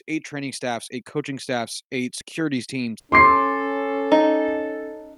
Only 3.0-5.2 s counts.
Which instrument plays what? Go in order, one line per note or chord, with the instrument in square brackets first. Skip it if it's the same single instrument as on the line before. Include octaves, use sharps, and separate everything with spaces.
[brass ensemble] C#4 A4 [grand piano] C6 D6 C7
[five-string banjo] D#4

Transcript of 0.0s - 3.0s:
eight training staffs, eight coaching staffs, eight securities teams.